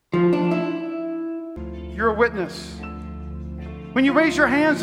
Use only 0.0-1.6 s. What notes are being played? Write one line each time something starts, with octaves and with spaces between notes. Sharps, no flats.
F3
D4
E4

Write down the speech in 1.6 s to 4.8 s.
you're a witness. When you raise your hands